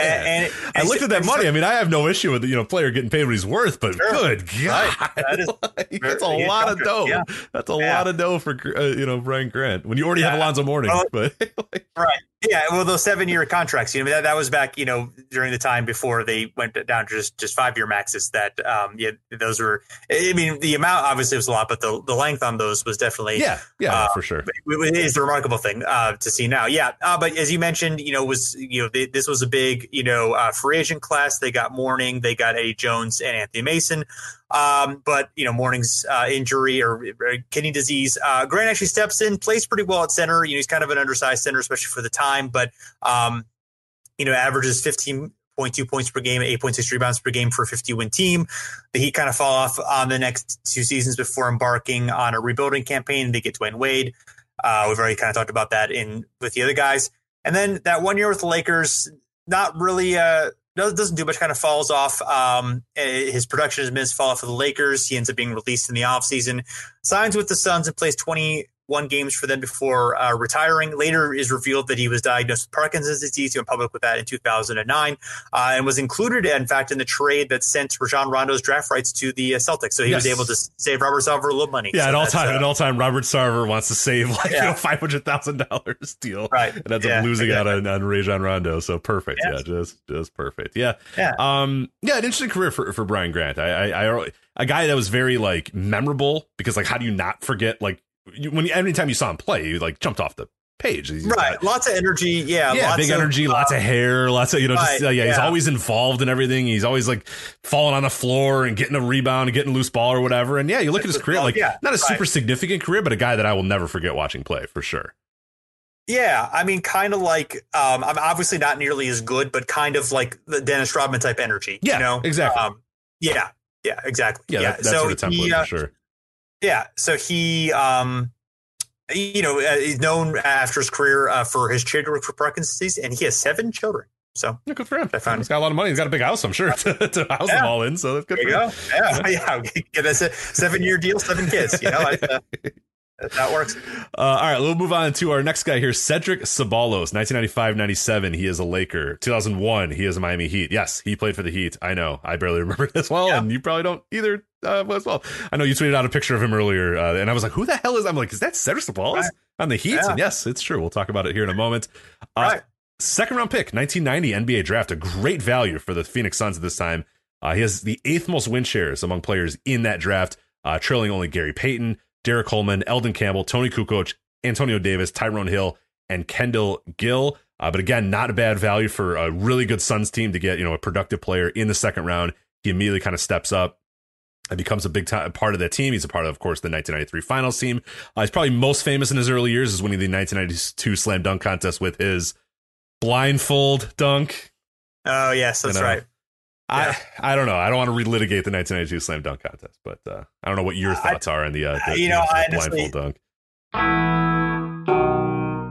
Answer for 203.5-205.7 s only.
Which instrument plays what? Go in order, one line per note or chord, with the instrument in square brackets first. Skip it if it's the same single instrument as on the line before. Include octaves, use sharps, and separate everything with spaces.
[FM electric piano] A1 G#2 [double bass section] E3 [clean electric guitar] A3 B3 E4
[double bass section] B1 [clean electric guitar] D#3 [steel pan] F#4 G4 D#5 [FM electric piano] F6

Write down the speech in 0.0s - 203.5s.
And- and- I looked at that money. I mean, I have no issue with you know player getting paid what he's worth, but Sure. good god, Right. That is Like, that's a lot of dough. yeah. That's a Yeah. lot of dough for uh, you know Brian Grant when you already have Alonzo Mourning. But like, Right. Yeah. Well, those seven year contracts, you know, that, that was back, you know, during the time before they went down to just, just five year maxes that, um, yeah, those were, I mean, the amount obviously was a lot, but the, the length on those was definitely, yeah, yeah, Uh, for sure. it is the remarkable thing uh, to see now. Yeah, uh, but as you mentioned, you know, was you know this was a big you know uh, free agent class. They got Mourning, they got Eddie Jones and Anthony Mason. Um, but you know, Mourning's uh, injury or, or kidney disease. Uh, Grant actually steps in, plays pretty well at center. You know, he's kind of an undersized center, especially for the time. But um, you know, averages fifteen. 0.2 points per game, 8.6 rebounds per game for a 50 win team. The Heat kind of fall off on the next two seasons before embarking on a rebuilding campaign. They get Dwyane Wade. Uh, we've already kind of talked about that in with the other guys. And then that one year with the Lakers, not really uh, does- doesn't do much. Kind of falls off. Um, eh, his production has missed fall off for the Lakers. He ends up being released in the offseason. Signs with the Suns and plays 21 games for them before uh, retiring. Later is revealed that he was diagnosed with Parkinson's disease. He went public with that in 2009 uh, and was included, in fact, in the trade that sent Rajon Rondo's draft rights to the uh, Celtics. So he was able to save Robert Sarver a little money. Yeah, So an all time, uh, an all time. Robert Sarver wants to save like you know five hundred thousand dollars deal, Right. And ends Yeah, up losing exactly. out on, on Rajon Rondo. So perfect. Yeah. Yeah, just just perfect. Yeah, Yeah. Um, yeah, an interesting career for for Brian Grant. I, I, I a guy that was very like memorable because like how do you not forget like you, when you, anytime you saw him play, you like jumped off the page. He's Right, lots of energy. Yeah, yeah, big of, energy, uh, lots of hair, lots of you know, just uh, yeah, he's always involved in everything. He's always like falling on the floor and getting a rebound and getting a loose ball or whatever. And yeah, you look at his career, like Yeah, not a right. super significant career, but a guy that I will never forget watching play for sure. Yeah, I mean, kind of like um, I'm obviously not nearly as good, but kind of like the Dennis Rodman type energy. Yeah, you know? exactly. Um, yeah, yeah, exactly. Yeah, Yeah, that, that so sort of template he, uh, for sure. Yeah, so he, um, you know, uh, he's known after his career uh, for his children work for Parkinson's disease, and he has seven children. So Yeah, good for him. I found- He's got a lot of money. He's got a big house, I'm sure, to, to house them all in. So that's good there you for go. him. Yeah, yeah. Get us a seven year deal, seven kids. You know, like, uh, that works. Uh, all right, we'll move on to our next guy here, Cedric Ceballos, 1995-97. He is a Laker. 2001, he is a Miami Heat. Yes, he played for the Heat. I know. I barely remember it as well, Yeah. and you probably don't either uh, as well. I know you tweeted out a picture of him earlier, uh, and I was like, "Who the hell is?" I'm like, "Is that Cedric Ceballos Right. on the Heat?" Yeah. And yes, it's true. We'll talk about it here in a moment. Uh, Right. Second round pick, 1990 NBA draft, a great value for the Phoenix Suns at this time. Uh, he has the eighth most win shares among players in that draft, uh, trailing only Gary Payton, Derrick Coleman, Elden Campbell, Toni Kukoc, Antonio Davis, Tyrone Hill, and Kendall Gill. Uh, but again, not a bad value for a really good Suns team to get you know a productive player in the second round. He immediately kind of steps up and becomes a big time part of that team. He's a part of, of course, the 1993 Finals team. Uh, he's probably most famous in his early years is winning the 1992 Slam Dunk contest with his blindfold dunk. Oh yes, that's You know, right. I I don't know. I don't want to relitigate the 1992 Slam Dunk contest, but uh, I don't know what your I- thoughts are on the, uh, the you know, I honestly- blindfold dunk.